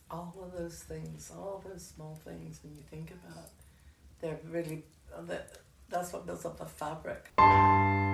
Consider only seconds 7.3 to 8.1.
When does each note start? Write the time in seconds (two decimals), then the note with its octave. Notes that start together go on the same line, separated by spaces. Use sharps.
7.38 G2 A5 C6